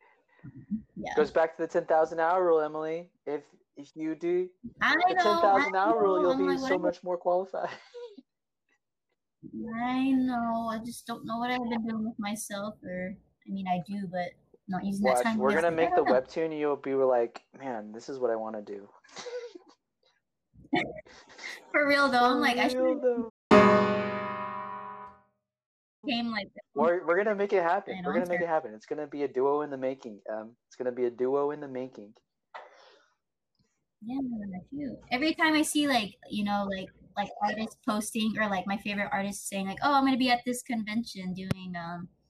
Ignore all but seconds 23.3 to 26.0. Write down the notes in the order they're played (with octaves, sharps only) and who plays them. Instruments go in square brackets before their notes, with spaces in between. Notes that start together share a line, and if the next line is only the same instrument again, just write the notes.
[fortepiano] G2 B2 G#3